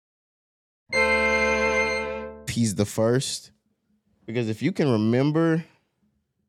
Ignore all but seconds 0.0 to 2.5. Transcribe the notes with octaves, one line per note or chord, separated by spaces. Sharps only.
D2 A3 C5 C7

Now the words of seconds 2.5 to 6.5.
he's the first. Because if you can remember